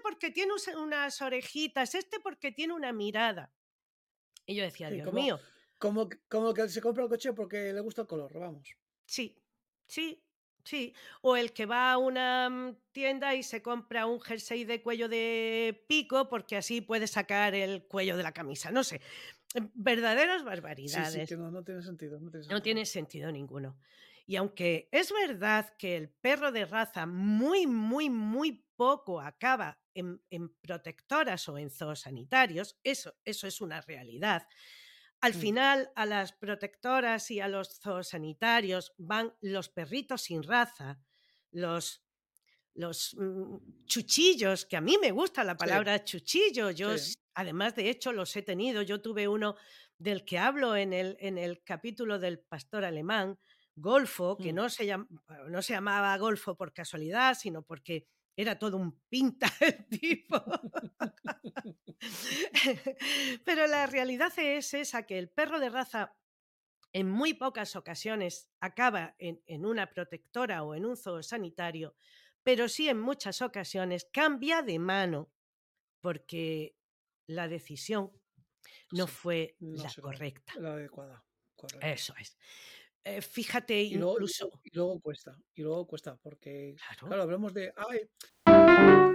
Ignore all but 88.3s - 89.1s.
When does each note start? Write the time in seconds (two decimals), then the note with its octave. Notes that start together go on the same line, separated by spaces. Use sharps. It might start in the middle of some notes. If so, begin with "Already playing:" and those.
88.47 G2 E4
88.68 F4
88.77 D3 G3
88.88 F#4